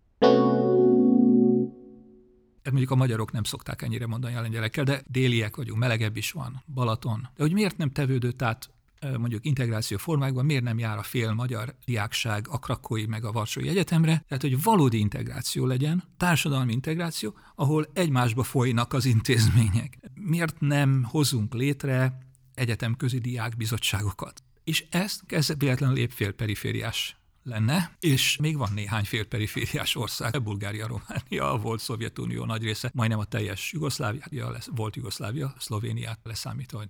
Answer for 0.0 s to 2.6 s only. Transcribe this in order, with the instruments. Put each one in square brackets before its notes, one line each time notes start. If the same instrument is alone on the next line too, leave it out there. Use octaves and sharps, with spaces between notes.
[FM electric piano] C3 A3 B3 C#4 F#4